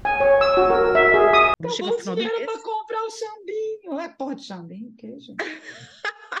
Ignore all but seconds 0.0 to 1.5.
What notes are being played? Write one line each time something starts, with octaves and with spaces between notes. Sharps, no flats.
G#5
C#5
E6
F#4
A#4
E5
G#4
D#6